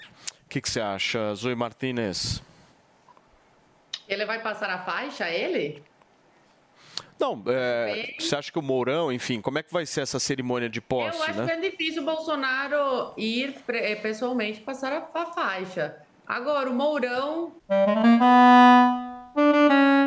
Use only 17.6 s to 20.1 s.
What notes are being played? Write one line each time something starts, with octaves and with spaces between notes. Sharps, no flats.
G3
G#3
A3
A#3
B3
D4
D4
C#4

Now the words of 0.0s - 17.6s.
O que, que você acha, Zoe Martinez? Ele vai passar a faixa, ele? Não, é, você acha que o Mourão, enfim, como é que vai ser essa cerimônia de posse? Eu acho né? que é difícil o Bolsonaro ir eh, pessoalmente passar a, a faixa. Agora, o Mourão,